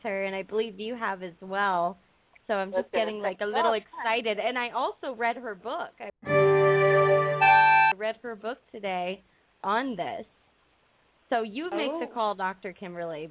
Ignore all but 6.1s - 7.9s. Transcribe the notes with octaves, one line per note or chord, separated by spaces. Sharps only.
D3 G4 D5
G5 A5